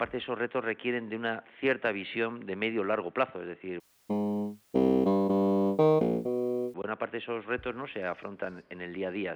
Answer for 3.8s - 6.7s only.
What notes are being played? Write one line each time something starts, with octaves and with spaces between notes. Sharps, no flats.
G#2
C2
G2
G2
D#3
A#1
B2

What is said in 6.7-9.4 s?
buena parte de esos retos no se afrontan en el día a día,